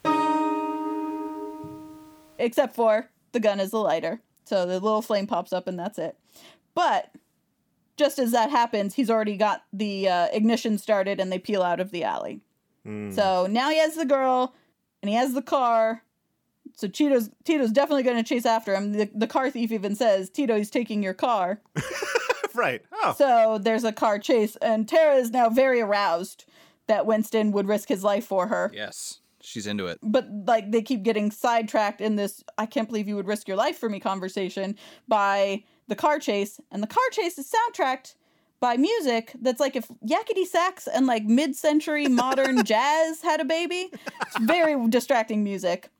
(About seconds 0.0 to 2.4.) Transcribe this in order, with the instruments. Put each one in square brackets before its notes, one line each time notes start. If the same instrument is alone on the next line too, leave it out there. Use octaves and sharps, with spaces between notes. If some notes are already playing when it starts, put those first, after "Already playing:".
[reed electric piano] D4 A#5 D#6 [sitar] D#4 [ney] G#4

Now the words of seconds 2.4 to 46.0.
Except for the gun is a lighter. So the little flame pops up and that's it. But just as that happens, he's already got the uh, ignition started and they peel out of the alley. So now he has the girl and he has the car. So Tito's Tito's definitely going to chase after him. The, the car thief even says, "Tito, he's taking your car." right. Oh, So there's a car chase, and Tara is now very aroused that Winston would risk his life for her. Yes, she's into it. But like they keep getting sidetracked in this "I can't believe you would risk your life for me" conversation by the car chase, and the car chase is soundtracked by music that's like if Yakety Sax and like mid-century modern jazz had a baby. It's very distracting music.